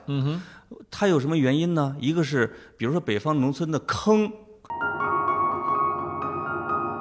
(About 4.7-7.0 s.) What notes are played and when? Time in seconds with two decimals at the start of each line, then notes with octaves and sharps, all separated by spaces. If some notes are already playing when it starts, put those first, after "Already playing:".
Already playing: A#5
4.81 F6
5.00 C#6
5.04 D#6
5.28 C#6
5.51 C#6
5.68 C#6
5.75 D#6
5.99 C#6
6.22 D#6
6.46 F6
6.69 D#6